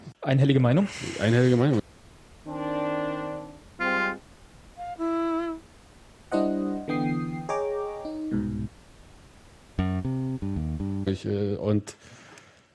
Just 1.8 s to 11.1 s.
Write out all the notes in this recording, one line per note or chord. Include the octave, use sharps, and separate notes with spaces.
D#3 C4 D4
G3 G#3 C4 F4
F5
E4
G3 D4 E4 C5 D#5 F#5
D3 E3 B3 G5 D#6 C7
G#4 C#5 D#5 G5 A#5 D6
D#4
C2 G#2 B2
F#2
C3
G2
D#2
G2